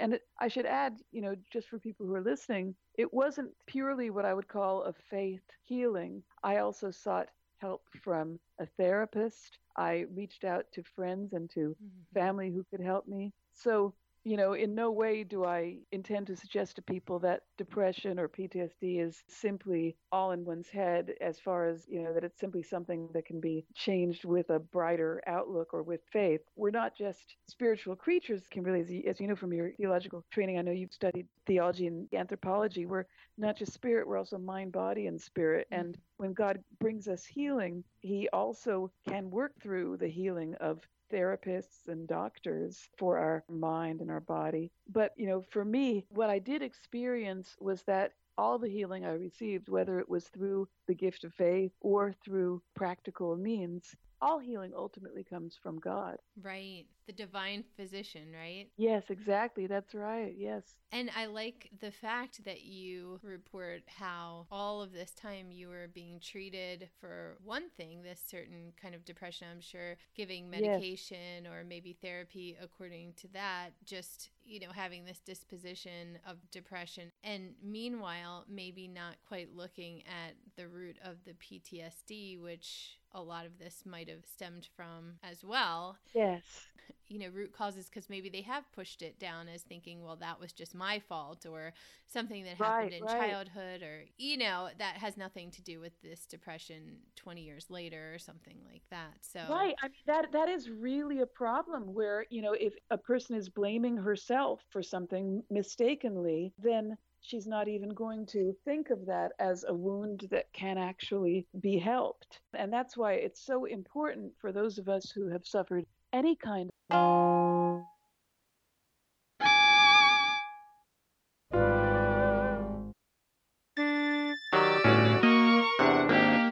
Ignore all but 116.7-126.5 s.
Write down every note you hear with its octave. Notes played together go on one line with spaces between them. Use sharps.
F3 D4 F4 G#5
G#5 D6
G#1 G#2 G3 F4 B4 D5
D4 A6
D#3 F#3 G4 D5 E6
G1 A2 C#4 F#4
A#3 A#4 D#5 C#6
E2 C3 D4 F#5
G#1 A#3 D#4 G4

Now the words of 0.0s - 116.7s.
And it, I should add, you know, just for people who are listening, it wasn't purely what I would call a faith healing. I also sought help from a therapist. I reached out to friends and to mm-hmm. family who could help me. So you know, in no way do I intend to suggest to people that depression or PTSD is simply all in one's head, as far as, you know, that it's simply something that can be changed with a brighter outlook or with faith. We're not just spiritual creatures, Kimberly, as you, as you know from your theological training. I know you've studied theology and anthropology. We're not just spirit, we're also mind, body, and spirit. Mm-hmm. And when God brings us healing, He also can work through the healing of therapists and doctors for our mind and our body. But, you know, for me, what I did experience was that all the healing I received, whether it was through the gift of faith or through practical means, all healing ultimately comes from God. Right. The divine physician, right? Yes, exactly. That's right. Yes. And I like the fact that you report how all of this time you were being treated for one thing, this certain kind of depression, I'm sure, giving medication yes. or maybe therapy according to that, just, you know, having this disposition of depression. And meanwhile, maybe not quite looking at the root of the PTSD, which a lot of this might have stemmed from as well. Yes. You know, root causes because maybe they have pushed it down as thinking, well, that was just my fault or something that happened right, in right. childhood or, you know, that has nothing to do with this depression 20 years later or something like that. So, right. I mean, that, that is really a problem where, you know, if a person is blaming herself for something mistakenly, then she's not even going to think of that as a wound that can actually be helped. And that's why it's so important for those of us who have suffered any kind